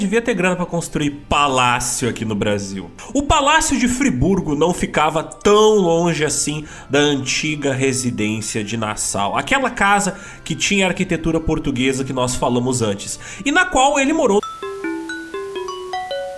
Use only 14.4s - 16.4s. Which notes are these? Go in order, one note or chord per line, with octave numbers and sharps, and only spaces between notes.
E6
G4
E4
F#6
G4
F#4
C#6
F#5
C#5